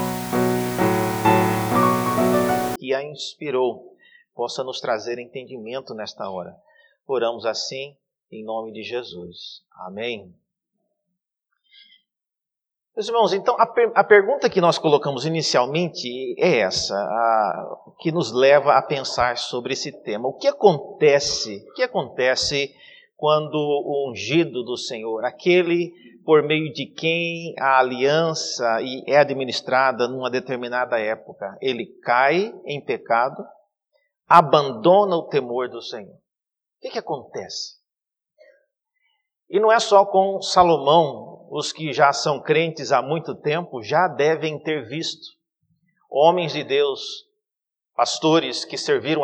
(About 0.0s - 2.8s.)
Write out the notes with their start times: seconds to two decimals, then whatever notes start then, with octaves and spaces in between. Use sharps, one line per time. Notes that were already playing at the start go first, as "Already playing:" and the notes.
Already playing: B2 F#3 B5
0.33 B2 F#3
0.78 A2 F#3
1.25 A2 F#3 A5
1.71 B2 F#3 D6
1.83 C#6
2.06 C#6
2.17 B2 F#3 E5
2.33 D5
2.49 F#5